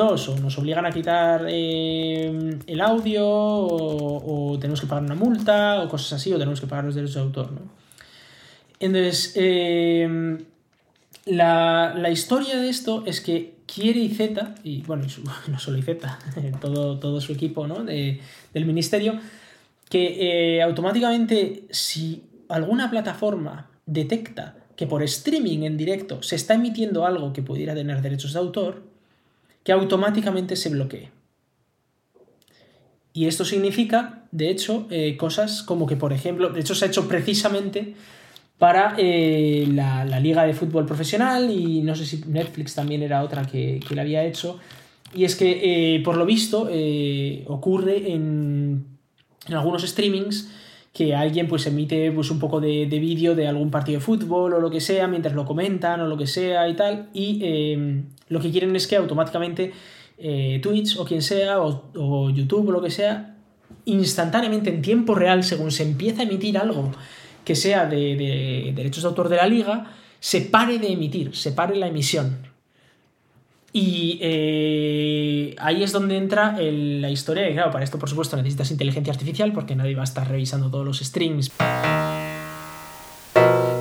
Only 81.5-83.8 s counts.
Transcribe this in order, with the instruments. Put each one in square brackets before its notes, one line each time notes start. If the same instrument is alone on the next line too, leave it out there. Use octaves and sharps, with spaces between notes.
[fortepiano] B1
D#2
[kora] B2 A#4 E5 [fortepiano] F3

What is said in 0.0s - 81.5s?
dos, o nos obligan a quitar eh, el audio, o, tenemos que pagar una multa, o cosas así, o tenemos que pagar los derechos de autor, ¿no? Entonces, eh, la, historia de esto es que quiere IZ, y bueno, no solo IZ, todo, todo su equipo ¿no? del ministerio, que eh, automáticamente si alguna plataforma detecta que por streaming en directo se está emitiendo algo que pudiera tener derechos de autor, que automáticamente se bloquee. Y esto significa, de hecho, eh, cosas como que, por ejemplo, de hecho se ha hecho precisamente para eh, la, Liga de Fútbol Profesional y no sé si Netflix también era otra que, que la había hecho. Y es que, eh, por lo visto, ocurre en, en, algunos streamings que alguien pues emite pues un poco de, vídeo de algún partido de fútbol o lo que sea mientras lo comentan o lo que sea y tal y lo que quieren es que automáticamente eh, Twitch o quien sea o, YouTube o lo que sea instantáneamente en tiempo real según se empieza a emitir algo que sea de, de derechos de autor de la liga se pare de emitir, se pare la emisión y eh, ahí es donde entra la historia. Y claro, para esto, por supuesto, necesitas inteligencia artificial porque nadie va a estar revisando todos los strings